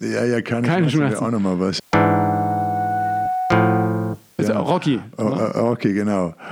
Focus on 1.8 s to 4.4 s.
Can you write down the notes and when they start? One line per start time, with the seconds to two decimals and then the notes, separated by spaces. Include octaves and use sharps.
1.93 G#2 E3 D4 F#5
3.50 A2 F3